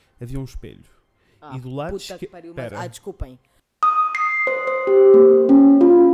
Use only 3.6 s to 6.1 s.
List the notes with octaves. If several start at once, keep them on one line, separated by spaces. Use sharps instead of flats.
D#6
C7
C5
C5
G4
A#3
C#4
F4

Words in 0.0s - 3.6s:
havia um espelho. Ah, e do lado puta que pariu, mas... Ah, desculpem.